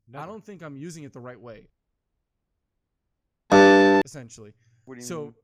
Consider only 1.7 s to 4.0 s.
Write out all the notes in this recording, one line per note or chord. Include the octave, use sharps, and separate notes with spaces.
G2 A5